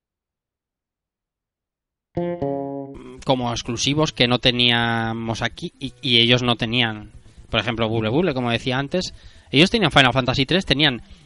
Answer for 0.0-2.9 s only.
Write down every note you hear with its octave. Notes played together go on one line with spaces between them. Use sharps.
F3
C#3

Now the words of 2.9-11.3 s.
como exclusivos que no teníamos aquí y, y ellos no tenían. Por ejemplo, Bubble Bubble, como decía antes. Ellos tenían Final Fantasy 3, tenían